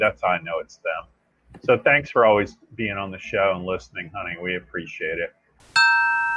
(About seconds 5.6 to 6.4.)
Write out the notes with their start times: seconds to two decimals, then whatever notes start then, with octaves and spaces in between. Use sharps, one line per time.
5.76 A#5 E6 G6 E7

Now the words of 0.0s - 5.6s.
That's how I know it's them. So thanks for always being on the show and listening, honey. We appreciate it.